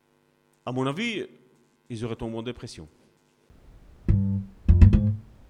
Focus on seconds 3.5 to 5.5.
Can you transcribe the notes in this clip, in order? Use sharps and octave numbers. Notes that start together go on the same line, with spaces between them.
G2
F2
G2
G#2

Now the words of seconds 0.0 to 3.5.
à mon avis, ils auraient tombé en dépression.